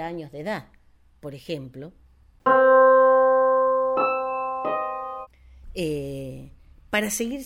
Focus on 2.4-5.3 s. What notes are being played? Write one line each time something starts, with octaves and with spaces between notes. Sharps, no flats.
C4
E6
D#5